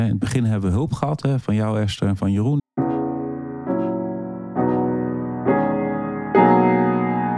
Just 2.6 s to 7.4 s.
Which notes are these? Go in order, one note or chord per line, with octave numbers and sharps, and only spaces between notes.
E2 C#3 E3
A#2 F#3 C#4 E4
E2 B2 F#3 B3 D#4
E2 D#3 G#3 C#4 G#4
B2 F#3 A#3 D#4 G#4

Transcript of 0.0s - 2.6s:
In het begin hebben we hulp gehad hè, van jou, Esther, en van Jeroen.